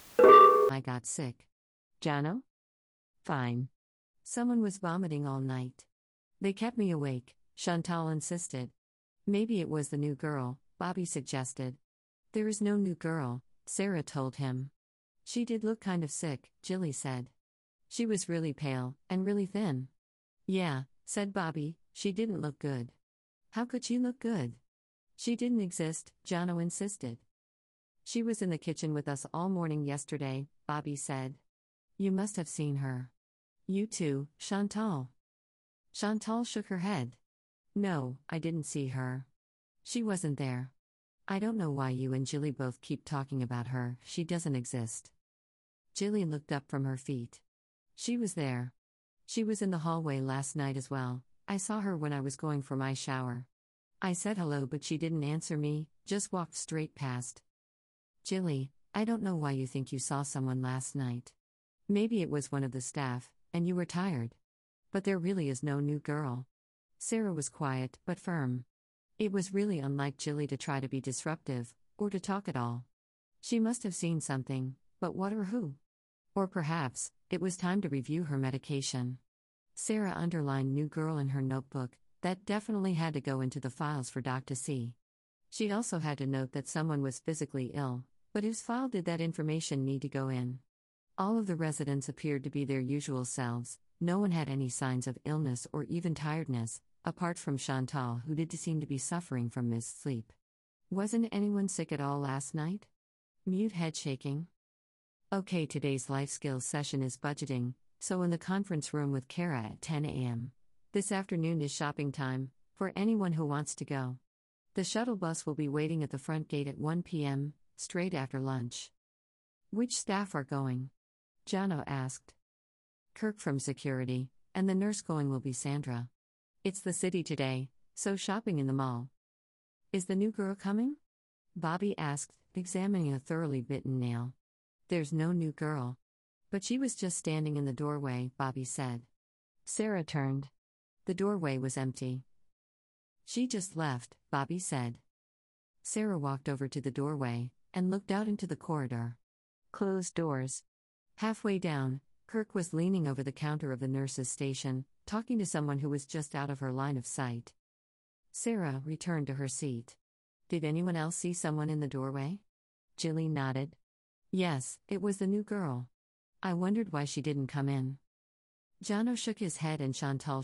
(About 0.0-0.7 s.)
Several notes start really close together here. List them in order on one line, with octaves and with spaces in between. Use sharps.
B4 G4 G#4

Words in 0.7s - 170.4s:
I got sick. Jono? Fine. Someone was vomiting all night. They kept me awake, Chantal insisted. Maybe it was the new girl, Bobby suggested. There is no new girl, Sarah told him. She did look kind of sick, Jilly said. She was really pale, and really thin. Yeah, said Bobby, she didn't look good. How could she look good? She didn't exist, Jono insisted. She was in the kitchen with us all morning yesterday, Bobby said. You must have seen her. You too, Chantal. Chantal shook her head. No, I didn't see her. She wasn't there. I don't know why you and Jilly both keep talking about her, she doesn't exist. Jilly looked up from her feet. She was there. She was in the hallway last night as well. I saw her when I was going for my shower. I said hello, but she didn't answer me, just walked straight past. Jilly, I don't know why you think you saw someone last night. Maybe it was one of the staff, and you were tired. But there really is no new girl. Sarah was quiet, but firm. It was really unlike Jilly to try to be disruptive, or to talk at all. She must have seen something, but what or who? Or perhaps, it was time to review her medication. Sarah underlined new girl in her notebook, that definitely had to go into the files for Doc to see. She also had to note that someone was physically ill, but whose file did that information need to go in? All of the residents appeared to be their usual selves, no one had any signs of illness or even tiredness, apart from Chantal, who did seem to be suffering from missed sleep. Wasn't anyone sick at all last night? Mute head shaking. Okay, today's life skills session is budgeting, so in the conference room with Kara at 10 a.m. This afternoon is shopping time, for anyone who wants to go. The shuttle bus will be waiting at the front gate at 1 p.m., straight after lunch. Which staff are going? Jono asked. Kirk from security, and the nurse going will be Sandra. It's the city today, so shopping in the mall. Is the new girl coming? Bobby asked, examining a thoroughly bitten nail. There's no new girl. But she was just standing in the doorway, Bobby said. Sarah turned. The doorway was empty. She just left, Bobby said. Sarah walked over to the doorway and looked out into the corridor. Closed doors. Halfway down, Kirk was leaning over the counter of the nurse's station, talking to someone who was just out of her line of sight. Sarah returned to her seat. Did anyone else see someone in the doorway? Jilly nodded. Yes, it was the new girl. I wondered why she didn't come in. Jono shook his head and Chantal